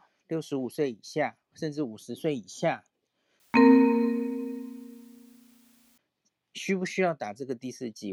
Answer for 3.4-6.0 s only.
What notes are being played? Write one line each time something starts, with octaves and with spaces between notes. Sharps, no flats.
A#3 C4 A#4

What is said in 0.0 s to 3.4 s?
六十五岁以下，甚至五十岁以下？